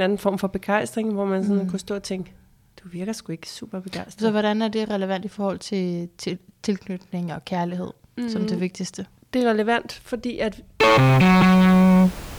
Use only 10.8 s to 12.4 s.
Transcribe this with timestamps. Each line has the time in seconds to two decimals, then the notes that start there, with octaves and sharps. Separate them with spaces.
10.81 A4 C#5
10.97 C3
11.21 F#3
11.42 F#3